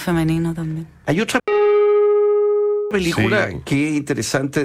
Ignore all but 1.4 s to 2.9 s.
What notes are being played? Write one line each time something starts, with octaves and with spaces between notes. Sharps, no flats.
G#4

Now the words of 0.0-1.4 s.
femenino también. hay otra